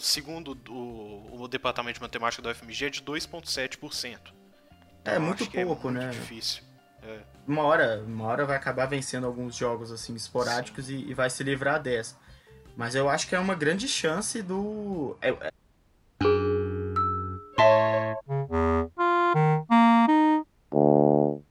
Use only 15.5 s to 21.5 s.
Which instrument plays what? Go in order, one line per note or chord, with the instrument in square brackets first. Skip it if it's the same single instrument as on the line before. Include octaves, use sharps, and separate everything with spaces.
[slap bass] F#2 [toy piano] D4 G#4
[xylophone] E6
[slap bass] A2 [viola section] C#5 [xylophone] E5 A5 C6
[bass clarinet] C#3
E2
F4
D#3
A#3
D#4
[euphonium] D2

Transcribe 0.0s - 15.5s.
segundo o, o departamento de matemática da UFMG, é de 2,7%. Então, é muito pouco, é muito né? difícil. É. Uma hora, uma hora vai acabar vencendo alguns jogos assim esporádicos e, e, vai se livrar dessa. Mas eu acho que é uma grande chance do. É,